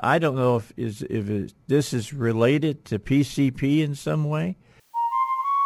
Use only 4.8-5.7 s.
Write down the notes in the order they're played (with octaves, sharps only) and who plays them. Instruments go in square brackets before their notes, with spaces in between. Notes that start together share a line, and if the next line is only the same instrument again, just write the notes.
[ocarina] A#5
C6
C6
C6
C#6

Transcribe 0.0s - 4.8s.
I don't know if is if it, this is related to PCP in some way,